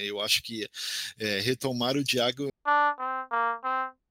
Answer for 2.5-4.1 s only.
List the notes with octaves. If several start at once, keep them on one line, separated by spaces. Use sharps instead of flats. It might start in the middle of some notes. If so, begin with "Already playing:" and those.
D4
C4
A#3
C4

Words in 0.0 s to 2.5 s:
Eu acho que é, retomar o diálogo,